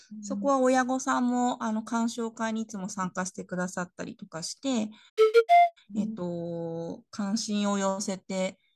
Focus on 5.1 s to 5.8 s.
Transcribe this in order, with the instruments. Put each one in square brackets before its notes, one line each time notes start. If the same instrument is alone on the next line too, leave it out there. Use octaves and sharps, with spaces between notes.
[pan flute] A4
A#4
F5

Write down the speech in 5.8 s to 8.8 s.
えっと、関心を寄せて、